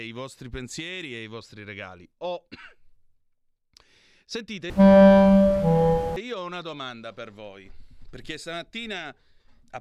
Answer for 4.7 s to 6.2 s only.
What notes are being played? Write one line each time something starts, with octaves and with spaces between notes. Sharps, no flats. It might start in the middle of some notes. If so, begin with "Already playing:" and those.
G3
E3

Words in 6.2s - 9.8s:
io ho una domanda per voi. Perché stamattina, a